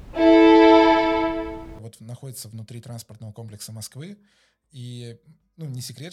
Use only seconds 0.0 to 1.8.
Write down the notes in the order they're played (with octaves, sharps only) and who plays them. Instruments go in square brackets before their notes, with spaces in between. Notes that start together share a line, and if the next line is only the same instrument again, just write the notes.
[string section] E4 A4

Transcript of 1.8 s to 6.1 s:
вот находятся внутри транспортного комплекса Москвы. И ну, не секрет,